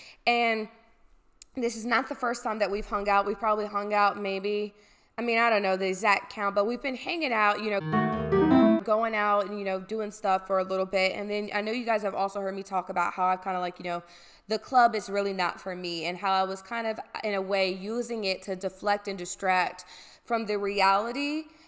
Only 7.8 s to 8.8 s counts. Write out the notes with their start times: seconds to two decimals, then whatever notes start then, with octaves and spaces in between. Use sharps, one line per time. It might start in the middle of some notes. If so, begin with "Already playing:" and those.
Already playing: D#3
7.92 A3 F#4
8.12 D#2
8.32 F#3 G4
8.41 D#4
8.51 C4 E4
8.62 A3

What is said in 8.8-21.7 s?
going out and, you know, doing stuff for a little bit. And then I know you guys have also heard me talk about how I've kind of like, you know, the club is really not for me and how I was kind of, in a way, using it to deflect and distract from the reality